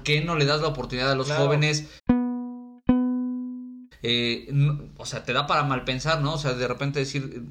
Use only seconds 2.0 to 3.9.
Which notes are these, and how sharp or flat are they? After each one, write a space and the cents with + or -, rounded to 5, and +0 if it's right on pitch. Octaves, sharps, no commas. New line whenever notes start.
B3 -15
B3 +20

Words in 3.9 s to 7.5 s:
eh, o sea, te da para mal pensar, ¿no? O sea, de repente decir,